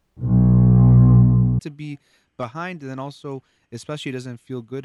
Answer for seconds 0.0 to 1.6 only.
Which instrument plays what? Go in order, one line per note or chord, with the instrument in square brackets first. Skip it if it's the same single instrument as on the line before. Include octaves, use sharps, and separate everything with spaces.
[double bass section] B1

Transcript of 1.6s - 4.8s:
to be behind, and then also, especially, it doesn't feel good